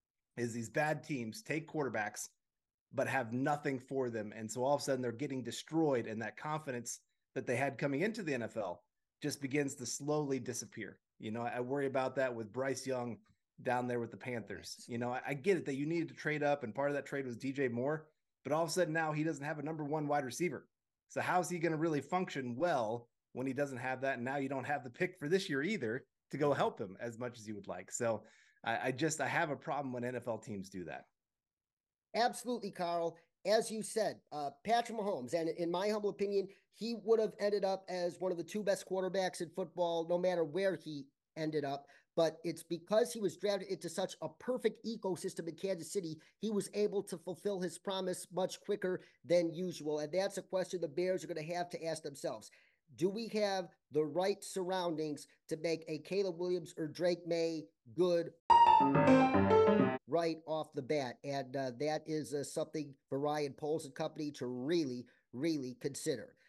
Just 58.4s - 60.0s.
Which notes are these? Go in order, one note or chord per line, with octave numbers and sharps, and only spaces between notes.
A#5
A5
C#3
G#1
C4
G5
G2
A4
G#3
C3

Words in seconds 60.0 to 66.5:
right off the bat? And uh, that is uh, something for Ryan Poles and company to really, really consider.